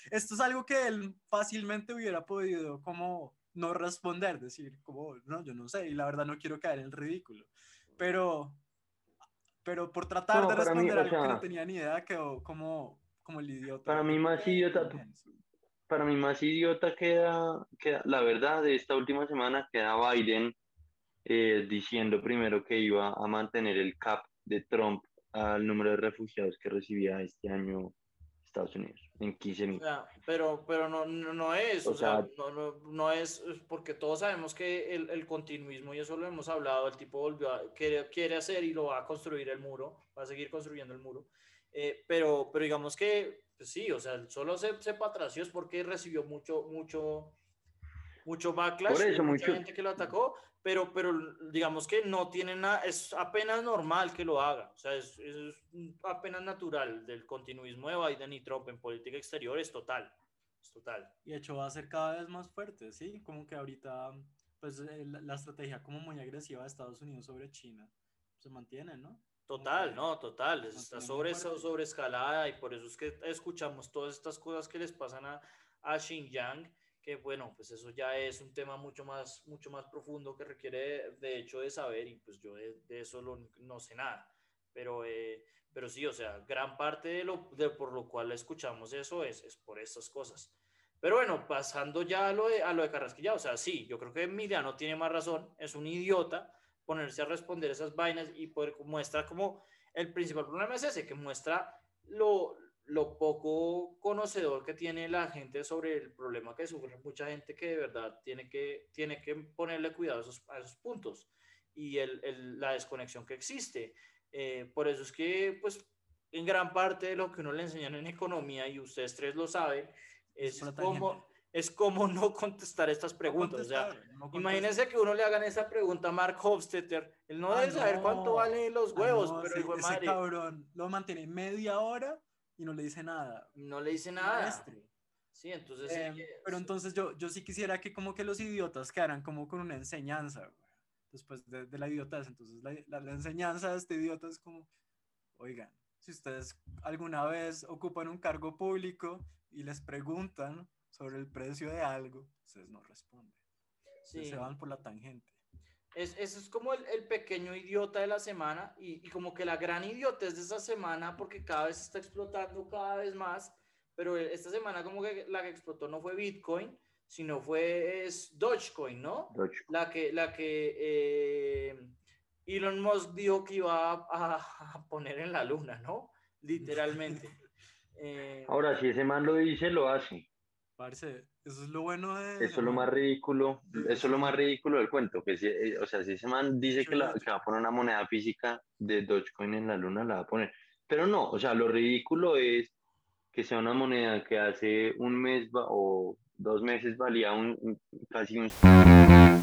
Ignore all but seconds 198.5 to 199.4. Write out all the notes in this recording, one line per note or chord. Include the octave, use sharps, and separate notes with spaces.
F#2
F2
F2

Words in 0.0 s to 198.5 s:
Esto es algo que él fácilmente hubiera podido, como, no responder, decir, como, no, yo no sé, y la verdad no quiero caer en el ridículo. Pero, pero por tratar no, de responder mí, algo sea, que no tenía ni idea, quedó como, como el idiota. Para mí más idiota, para mí más idiota queda, queda, la verdad, de esta última semana queda Biden eh, diciendo primero que iba a mantener el cap de Trump al número de refugiados que recibía este año Estados Unidos, en 15 mil. O sea, pero, pero no, no, no es, o, o sea, sea, no, no, no es, porque todos sabemos que el, el, continuismo, y eso lo hemos hablado, el tipo volvió a, quiere, quiere hacer y lo va a construir el muro, va a seguir construyendo el muro, eh, pero, pero digamos que pues sí, o sea, solo se, se patració es porque recibió mucho, mucho, mucho backlash, Por eso, mucha mucho... gente que lo atacó, pero, pero digamos que no tiene nada, es apenas normal que lo haga, o sea, es, es, apenas natural del continuismo de Biden y Trump en política exterior, es total, es total. Y de hecho va a ser cada vez más fuerte, ¿sí? Como que ahorita, pues la, la estrategia como muy agresiva de Estados Unidos sobre China se mantiene, ¿no? Total, no, total, está sobre, sobre escalada y por eso es que escuchamos todas estas cosas que les pasan a, a Xinjiang, que bueno, pues eso ya es un tema mucho más, mucho más profundo que requiere de hecho de saber y pues yo de, de eso lo, no sé nada, pero, eh, pero sí, o sea, gran parte de lo de por lo cual escuchamos eso es, es por estas cosas. Pero bueno, pasando ya a lo de, a lo de Carrasquilla, o sea, sí, yo creo que Emiliano tiene más razón, es un idiota, ponerse a responder esas vainas y poder muestra como el principal problema es ese, que muestra lo, lo poco conocedor que tiene la gente sobre el problema que sufre mucha gente que de verdad tiene que, tiene que ponerle cuidado a esos, a esos puntos. y el, la desconexión que existe. Eh, por eso es que, pues, en gran parte de lo que uno le enseñan en economía, y ustedes tres lo saben, es como, es como no contestar estas preguntas. imagínense que uno le hagan esa pregunta a Mark Hofstetter, él no ah, debe saber cuánto valen los ah, huevos, pero ese, ese cabrón lo mantiene media hora y no le dice nada. No le dice nada. Sí, entonces... Em, pero entonces yo, yo sí quisiera que como que los idiotas quedaran como con una enseñanza, después de, de, la idiotez. Entonces la, la, enseñanza de este idiota es como, oigan, si ustedes alguna vez ocupan un cargo público y les preguntan sobre el precio de algo, ustedes no responden. Sí. Se van por la tangente. Es, eso es como el, el, pequeño idiota de la semana y, y, como que la gran idiotez de esa semana porque cada vez está explotando cada vez más, pero esta semana como que la que explotó no fue Bitcoin, sino fue es Dogecoin, ¿no? La que, la que eh, Elon Musk dijo que iba a, poner en la luna, ¿no? Literalmente. Eh, Ahora, si ese man lo dice, lo hace. Parece, eso es lo bueno de... Eso es lo más ridículo, eso es lo más ridículo del cuento, que si, eh, o sea, si ese man dice que, va a poner una moneda física de Dogecoin en la luna, la va a poner. Pero no, o sea, lo ridículo es que sea una moneda que hace un mes o dos meses valía un, casi un